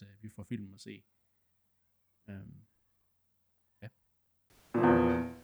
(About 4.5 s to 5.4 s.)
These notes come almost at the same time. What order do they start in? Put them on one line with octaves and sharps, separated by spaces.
A#2 F3 E3 E2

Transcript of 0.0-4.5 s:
uh, vi får filmen at se. Um, ja.